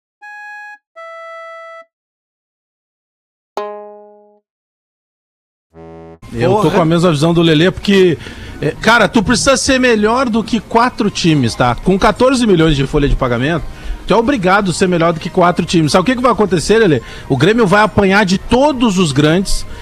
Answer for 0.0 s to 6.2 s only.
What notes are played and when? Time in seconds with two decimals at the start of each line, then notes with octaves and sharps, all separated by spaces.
0.22 G#5
0.96 E5
3.57 G#3
5.73 E2